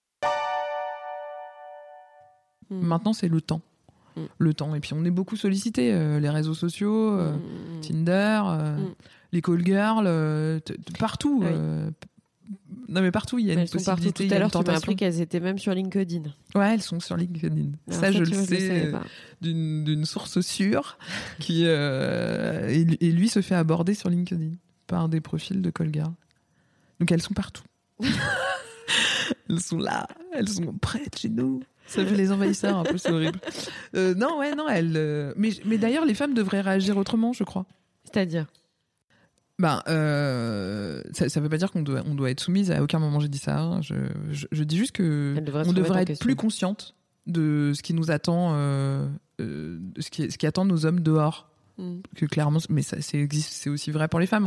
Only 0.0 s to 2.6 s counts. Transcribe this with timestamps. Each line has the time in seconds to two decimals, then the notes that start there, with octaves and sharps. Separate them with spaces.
0.23 D5 F#5 A5 A#5 D6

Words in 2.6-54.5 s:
Maintenant c'est le temps. Le temps et puis on est beaucoup sollicité euh, les réseaux sociaux. euh. Tinder, euh, les call girls, partout. Oui. non mais partout il y a Elles une possibilité. Tout à l'heure, tu m'as appris qu'elles étaient même sur LinkedIn. Ouais, elles sont sur LinkedIn. Alors ça, je le sais d'une d'une source sûre qui euh, et, et lui se fait aborder sur LinkedIn par des profils de call girl. Donc elles sont partout. elles sont là, elles sont prêtes chez nous. Ça fait les envahisseurs un peu, c'est horrible. Euh, non, ouais, non, elles. euh, mais mais d'ailleurs, les femmes devraient réagir autrement, je crois. C'est-à-dire? Ben, euh, ça, ça veut pas dire qu'on doit, on doit être soumise. À aucun moment j'ai dit ça. hein. Je, je, je dis juste que Elles devraient se on remettre en devrait être question. plus consciente de ce qui nous attend, euh, euh, de ce qui, ce qui attend nos hommes dehors. Mm. Que clairement, mais ça, c'est existe, c'est aussi vrai pour les femmes.